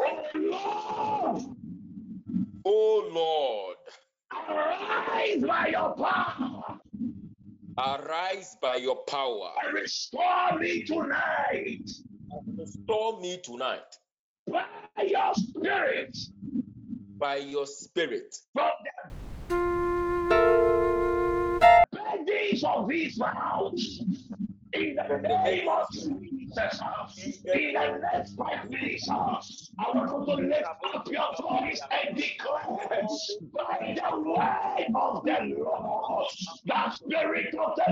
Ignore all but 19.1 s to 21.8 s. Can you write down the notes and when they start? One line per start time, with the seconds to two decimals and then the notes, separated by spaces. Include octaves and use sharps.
19.50 F4
20.30 A4 A#4 E5
21.61 E5 F5 A5 A#5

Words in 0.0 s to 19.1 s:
Oh Lord, Oh Lord, arise by your power. Arise by your power. And restore me tonight. and restore me tonight. By your spirit. By your spirit. From the